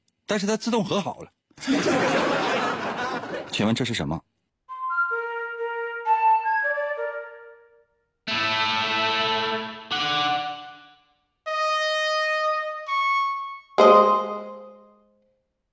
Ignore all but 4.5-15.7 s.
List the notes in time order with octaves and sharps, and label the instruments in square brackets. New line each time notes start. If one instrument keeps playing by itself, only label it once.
[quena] C6
F6
A#4
A#4
A5
G#6
D5
D5
A#4
[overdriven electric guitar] A3 E4
D4 F#5
[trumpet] D#5
C#6
[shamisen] G#3 C5 D#5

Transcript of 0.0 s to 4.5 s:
但是他自动和好了。请问这是什么？